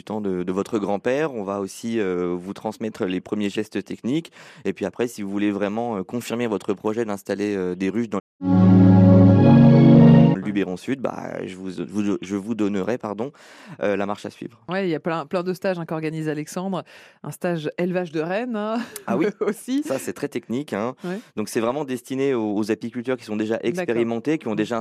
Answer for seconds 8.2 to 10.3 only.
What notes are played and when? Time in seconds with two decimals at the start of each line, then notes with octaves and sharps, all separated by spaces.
8.40 G#2 F#3 C#4
9.30 C#3 E3 A#3 C#4 G#5
9.60 C#6
9.91 A#5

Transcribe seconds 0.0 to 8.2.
temps de, votre grand-père. On va aussi euh, vous transmettre les premiers gestes techniques. Et puis après, si vous voulez vraiment euh, confirmer votre projet d'installer des ruches dans